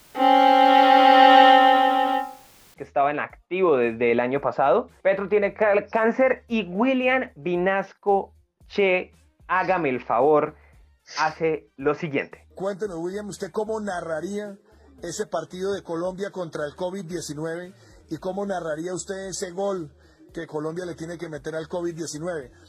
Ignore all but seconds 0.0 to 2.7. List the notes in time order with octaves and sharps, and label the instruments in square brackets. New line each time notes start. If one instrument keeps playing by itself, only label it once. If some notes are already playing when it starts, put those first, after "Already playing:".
[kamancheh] C4 C#4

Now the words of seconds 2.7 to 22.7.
que estaba en activo desde el año pasado. Petro tiene cáncer y William Vinasco Che, hágame el favor, hace lo siguiente. Cuéntenos, William, ¿usted cómo narraría ese partido de Colombia contra el COVID-19 y cómo narraría usted ese gol que Colombia le tiene que meter al COVID-19?